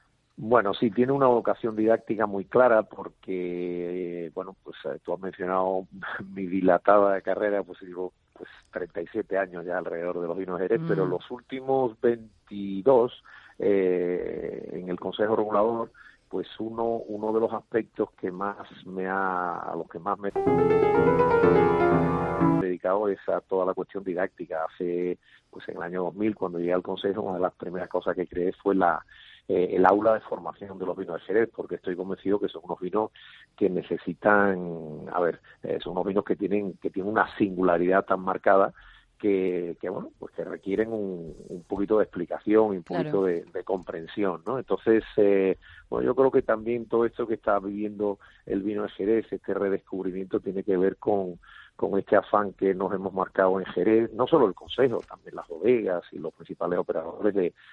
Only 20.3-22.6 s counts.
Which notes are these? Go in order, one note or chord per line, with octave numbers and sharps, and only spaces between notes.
G4
E2 C3 F3 G#4
A4
A4
G#4
E2 C3 F3 A#4
B4
B4
A#4
E2 C3 F3 A4
G#4
F4
E2 C3 F3
C#3 E3 E4